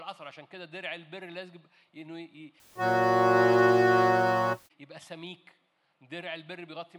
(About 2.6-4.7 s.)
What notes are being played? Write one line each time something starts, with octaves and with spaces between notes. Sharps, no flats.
A#2 F#3 F#4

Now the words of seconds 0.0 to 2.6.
العثر. عشان كده درع البر لازم إنه